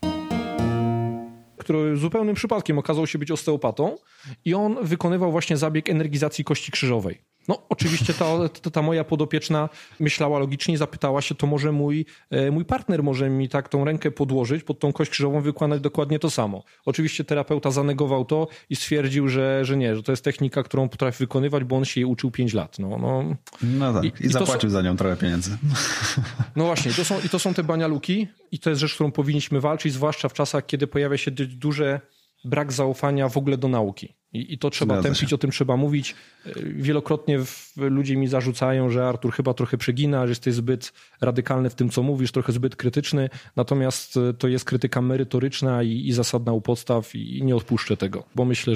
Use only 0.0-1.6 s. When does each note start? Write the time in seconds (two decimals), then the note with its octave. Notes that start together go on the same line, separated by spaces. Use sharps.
0.03 D#4
0.31 A#3
0.58 A#2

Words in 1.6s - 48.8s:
który zupełnym przypadkiem okazał się być osteopatą i on wykonywał właśnie zabieg energizacji kości krzyżowej. No, oczywiście ta, ta, ta, moja podopieczna myślała logicznie, zapytała się, to może mój, e, mój partner może mi tak tą rękę podłożyć, pod tą kość krzyżową wykonać dokładnie to samo. Oczywiście terapeuta zanegował to i stwierdził, że, że nie, że to jest technika, którą potrafi wykonywać, bo on się jej uczył 5 lat. No, no. no tak, i, i zapłacił są, za nią trochę pieniędzy. No właśnie, to są, i to są te banialuki i to jest rzecz, którą powinniśmy walczyć, zwłaszcza w czasach, kiedy pojawia się duże brak zaufania w ogóle do nauki. I, i to trzeba Zgadza tępić, się. o tym trzeba mówić. Wielokrotnie w, ludzie mi zarzucają, że Artur chyba trochę przegina, że jesteś zbyt radykalny w tym, co mówisz, trochę zbyt krytyczny. Natomiast e, to jest krytyka merytoryczna i, i zasadna u podstaw i, i nie odpuszczę tego, bo myślę,